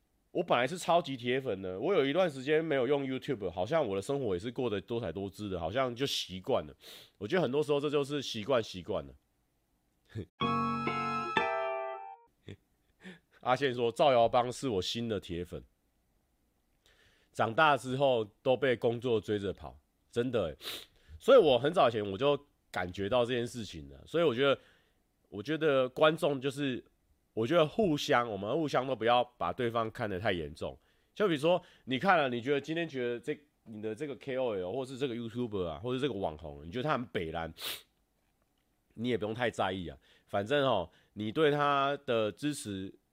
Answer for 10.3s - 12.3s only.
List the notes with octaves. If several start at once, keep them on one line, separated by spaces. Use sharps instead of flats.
F#1 A#3 G#5 C#6 E6 D#7
F4 A4 F#5
G4 A#4 E5 G5 A5 D#7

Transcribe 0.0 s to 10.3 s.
我本来是超级铁粉的，我有一段时间没有用 YouTube，好像我的生活也是过得多彩多姿的，好像就习惯了。我觉得很多时候这就是习惯习惯了。